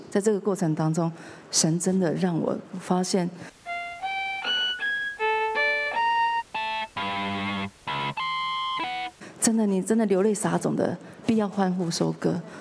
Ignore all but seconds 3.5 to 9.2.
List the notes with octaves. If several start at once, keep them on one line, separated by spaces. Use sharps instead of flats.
F5
G5
F#6
G#6
A4
D5
A#5
E5 A5
G2
C#2
A5 C6
E4 F#5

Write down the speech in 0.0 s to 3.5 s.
在这个过程当中，神真的让我发现，